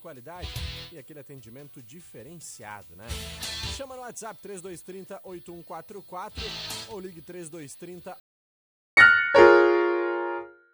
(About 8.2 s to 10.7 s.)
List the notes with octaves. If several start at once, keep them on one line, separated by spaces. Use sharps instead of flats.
F6 F#6 A6 A#6 C#7
F4 G#4 A#4 C#5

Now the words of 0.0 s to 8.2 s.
qualidade e aquele atendimento diferenciado, né? Chama no WhatsApp 3230 8144 ou ligue 3230